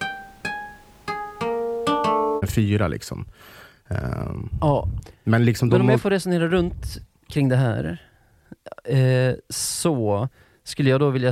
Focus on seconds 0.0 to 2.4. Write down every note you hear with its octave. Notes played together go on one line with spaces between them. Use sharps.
G5
G#5
G#4
A#3
D4
A3